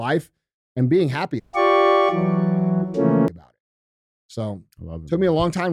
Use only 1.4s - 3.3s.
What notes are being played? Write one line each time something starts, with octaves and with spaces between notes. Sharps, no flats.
F4 G4 D5 C#6
E3 F#3
C#3 E3 F3 A3 A#3 C#4